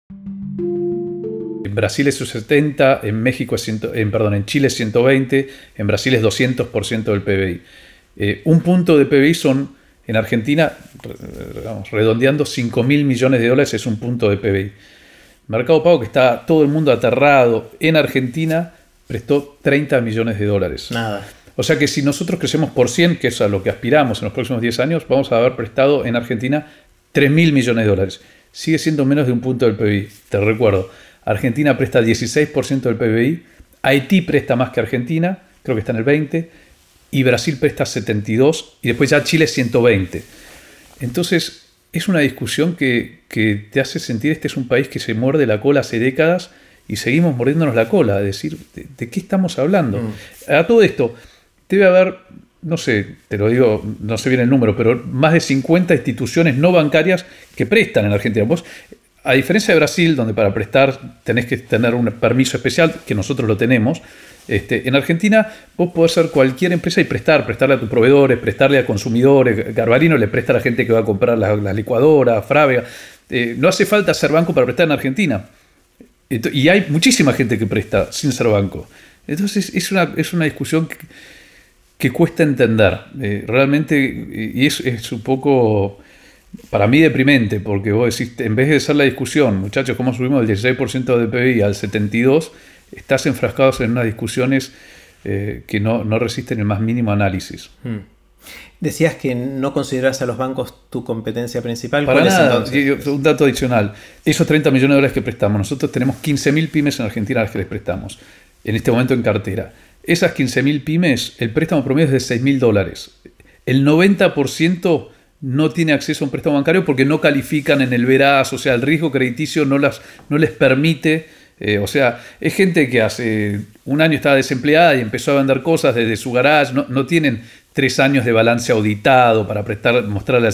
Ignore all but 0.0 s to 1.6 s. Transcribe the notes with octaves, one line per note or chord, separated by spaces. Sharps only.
G3
G3
D3
F4
F4
A3
A3
A4
E4